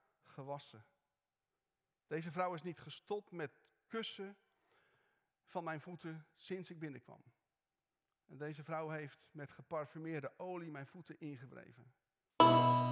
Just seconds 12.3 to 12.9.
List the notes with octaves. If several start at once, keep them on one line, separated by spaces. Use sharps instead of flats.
B2 E4